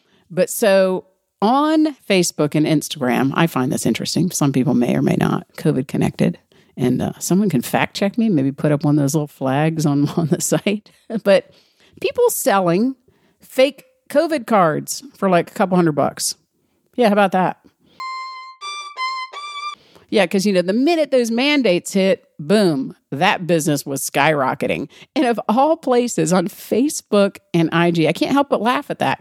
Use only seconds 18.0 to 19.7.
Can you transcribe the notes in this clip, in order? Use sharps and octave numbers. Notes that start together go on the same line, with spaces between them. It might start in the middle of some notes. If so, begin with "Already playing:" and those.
Already playing: C6
D6
C6
D6